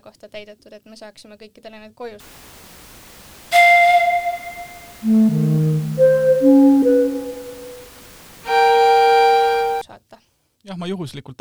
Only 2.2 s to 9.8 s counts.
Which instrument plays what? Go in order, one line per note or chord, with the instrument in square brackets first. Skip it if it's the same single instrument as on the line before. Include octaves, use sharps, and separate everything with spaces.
[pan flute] F5
[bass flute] A3
D#3
C5
C#4
B4
[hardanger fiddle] A#4 G5